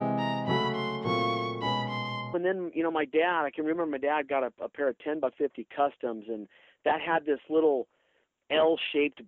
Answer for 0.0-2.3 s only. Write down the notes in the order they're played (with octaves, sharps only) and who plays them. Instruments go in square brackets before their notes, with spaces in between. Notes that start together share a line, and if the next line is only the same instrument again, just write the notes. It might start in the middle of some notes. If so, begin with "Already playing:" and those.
Already playing: [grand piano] C3 E3 G#3 C4
[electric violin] A#5
[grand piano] C#3 F#3 A3 C#4 F#4 [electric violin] B5
[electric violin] C6
[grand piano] A#2 F#3 A3 C4 F4 [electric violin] C#6
[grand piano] B2 G#3 C#4 [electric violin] B5
[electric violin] C6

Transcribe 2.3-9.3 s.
and then you know, my dad, I can remember my dad got a, a pair of ten by fifty customs, and that had this little L-shaped